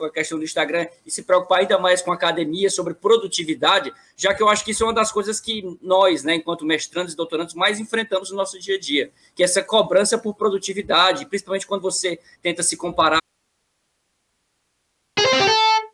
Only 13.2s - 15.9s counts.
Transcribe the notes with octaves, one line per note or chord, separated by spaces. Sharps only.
G#4
C5
C4
G4
A4